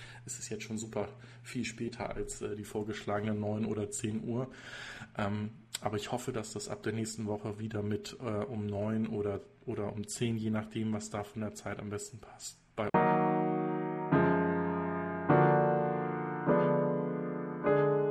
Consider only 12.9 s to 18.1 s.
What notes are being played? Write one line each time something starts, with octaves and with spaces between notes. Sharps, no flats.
D#3 F#3 A#3 D#4 F#4
F#2 F3 G#3
D3 F3 A#3 D4 F#4
D3 F3 G#3 B3 D4
D3 G#3 D4 G#4